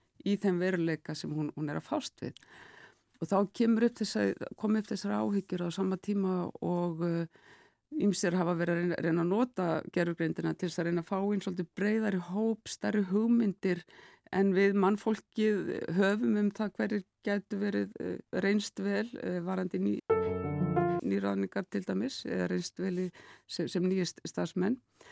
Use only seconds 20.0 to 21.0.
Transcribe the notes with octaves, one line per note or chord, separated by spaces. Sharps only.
F#2 A4
F#2
D3
F3
F4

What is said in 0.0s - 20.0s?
í þeim veruleika sem hún, hún er að fást við. Og þá upp þess að koma upp þessar áhyggjur á sama tíma og ýmsir hafa verið að reyna, reyna að nota gerfugreindina til þess að reyna að fá einn svolítið breyðari hóp, stærri hugmyndir en við mannfólkið höfum um það hverjir getur verið eh, reynst vel eh, varandi ný,